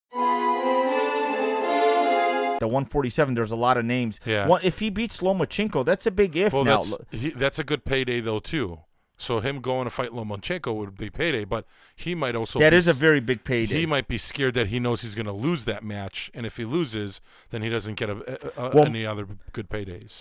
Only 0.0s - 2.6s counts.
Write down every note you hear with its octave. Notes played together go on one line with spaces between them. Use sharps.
B3 F4 G#4 B5
C4 G#4
D4 A4 A5
A3 C4 G#4
D4 F4 A4 F5
C4 G#4 F5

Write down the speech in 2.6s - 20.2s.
The 147, there's a lot of names. Yeah. One, if he beats Lomachenko, that's a big if Well, now. that's he, that's a good payday though too. So him going to fight Lomachenko would be payday, but he might also that be is a very big payday. he might be scared that he knows he's going to lose that match, and if he loses, then he doesn't get a, a, a- Well- any other good paydays.